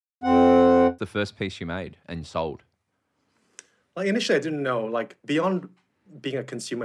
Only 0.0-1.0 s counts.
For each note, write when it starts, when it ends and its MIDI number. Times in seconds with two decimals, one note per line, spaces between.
0.24 0.87 41
0.24 0.87 60
0.24 0.87 78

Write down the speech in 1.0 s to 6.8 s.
the first piece you made and sold? Like initially, I didn't know, like beyond being a consumer